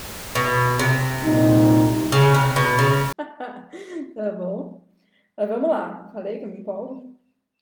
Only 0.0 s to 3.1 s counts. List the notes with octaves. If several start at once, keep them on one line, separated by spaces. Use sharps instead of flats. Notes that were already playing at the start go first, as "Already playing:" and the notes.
B2
C3
C2 A#2 G3 C4 D#4
C#3
C3
B2
C#3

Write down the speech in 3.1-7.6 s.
tá bom? Mas vamos lá. Falei que eu me empolgo.